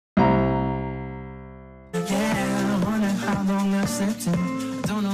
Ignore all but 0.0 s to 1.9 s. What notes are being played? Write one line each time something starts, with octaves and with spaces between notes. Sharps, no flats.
C2 A#5